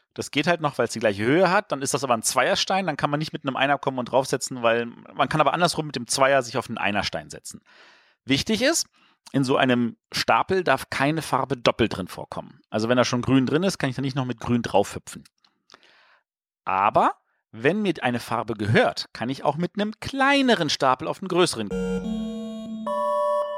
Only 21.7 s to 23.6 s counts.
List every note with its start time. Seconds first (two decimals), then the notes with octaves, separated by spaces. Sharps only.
21.71 G1 F#3 A#4
22.04 A3
22.87 D5 B5 C#6